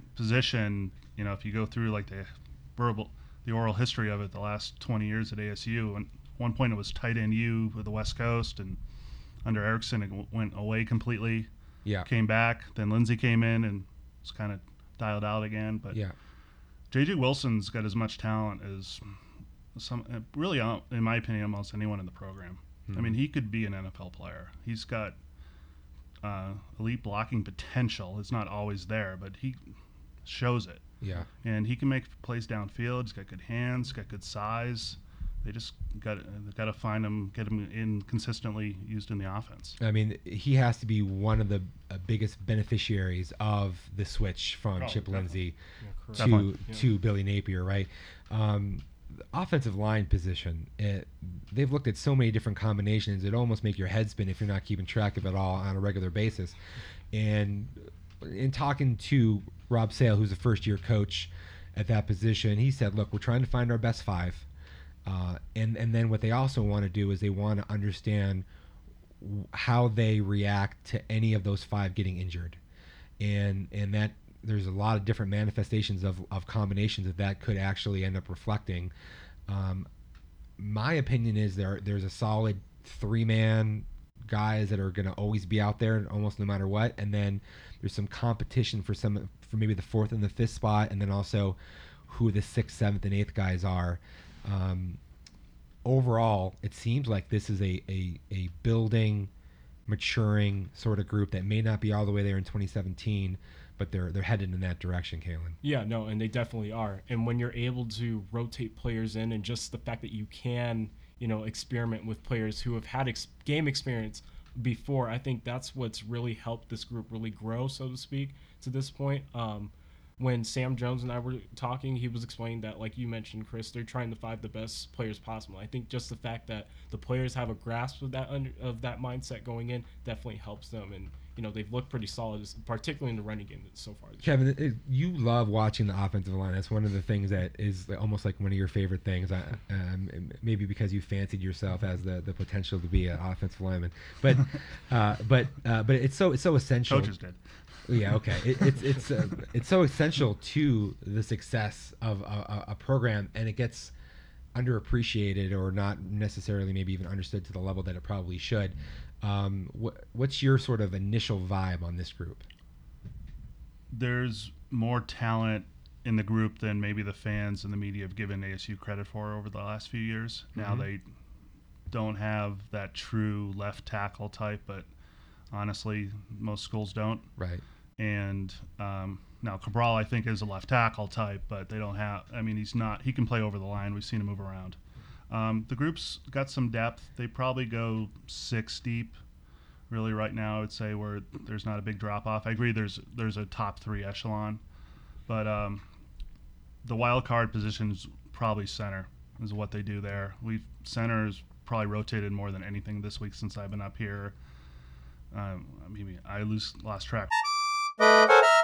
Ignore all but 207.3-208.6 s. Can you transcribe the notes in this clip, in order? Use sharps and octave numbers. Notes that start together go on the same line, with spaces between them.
A5 A#5
D6
A3 B4 D#5 D6
A4 A#4 C5 C#5 F#5 G#5
E5 A#5 F6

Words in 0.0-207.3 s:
position, you know, if you go through like the verbal, the oral history of it, the last 20 years at ASU, and at one point it was tight end U with the West Coast, and under Erickson it w- went away completely, Yeah. came back. Then Lindsey came in and was kind of dialed out again. But Yeah. JJ Wilson's got as much talent as some, really, uh, in my opinion, almost anyone in the program. I mean, he could be an NFL player. He's got uh, elite blocking potential. It's not always there, but he shows it, Yeah. and he can make plays downfield. He's got good hands, got good size. They just got got to find him, get him in consistently used in the offense. I mean, he has to be one of the uh, biggest beneficiaries of the switch from Oh, Chip definitely. Lindsey Yeah, to Definitely. to Billy Napier, right? Um, offensive line position, it, they've looked at so many different combinations. It almost make your head spin if you're not keeping track of it all on a regular basis. And in talking to Rob Sale, who's a first year coach at that position, he said, "Look, we're trying to find our best five, uh, and and then what they also want to do is they want to understand how they react to any of those five getting injured, and and that." There's a lot of different manifestations of, of combinations that that could actually end up reflecting. Um, my opinion is there there's a solid three man guys that are going to always be out there almost no matter what and then there's some competition for some for maybe the fourth and the fifth spot and then also who the sixth seventh and eighth guys are um, overall it seems like this is a, a, a building maturing sort of group that may not be all the way there in 2017 but they're they're headed in that direction, Kalen. Yeah, no, and they definitely are. And when you're able to rotate players in, and just the fact that you can, you know, experiment with players who have had ex- game experience before, I think that's what's really helped this group really grow, so to speak, to this point. Um, when Sam Jones and I were talking, he was explaining that, like you mentioned, Chris, they're trying to find the best players possible. I think just the fact that the players have a grasp of that under, of that mindset going in definitely helps them, and you know they've looked pretty solid, particularly in the running game so far. Kevin, it, you love watching the offensive line. That's one of the things that is almost like one of your favorite things. Um, maybe because you fancied yourself as the, the potential to be an offensive lineman, but uh, but uh, but it's so it's so essential. Coaches did. Yeah, okay. It, it's it's uh, it's so essential to the success of a, a, program, and it gets underappreciated or not necessarily maybe even understood to the level that it probably should. Um, what, what's your sort of initial vibe on this group? There's more talent in the group than maybe the fans and the media have given ASU credit for over the last few years. Mm-hmm. Now they don't have that true left tackle type, but honestly, most schools don't. Right. And um, now Cabral, I think, is a left tackle type, but they don't have. I mean, he's not. He can play over the line. We've seen him move around. Um, the group's got some depth. They probably go six deep. Really, right now, I would say where there's not a big drop off. I agree. There's there's a top three echelon, but um, the wild card position is probably center is what they do there. We've centers probably rotated more than anything this week since I've been up here. Um, maybe I lose lost track.